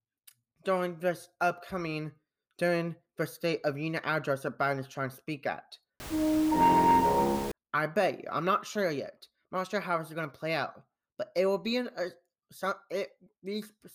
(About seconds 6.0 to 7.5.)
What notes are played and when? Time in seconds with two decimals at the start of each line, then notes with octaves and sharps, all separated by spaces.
6.12 D#4
6.52 C2 F2 C3 A#5
7.02 C#2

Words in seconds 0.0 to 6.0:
During this upcoming, during the State of Union address that Biden is trying to speak at.